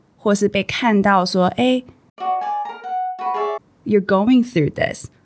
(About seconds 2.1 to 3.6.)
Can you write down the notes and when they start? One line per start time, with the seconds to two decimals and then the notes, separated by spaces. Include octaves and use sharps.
2.18 F#4 D5
2.41 D5 G#5
2.65 A#4 A#5
2.84 F#5
3.19 F#4 B4
3.34 G#4 C#5 D5 E5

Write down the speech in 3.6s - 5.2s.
，you're going through this，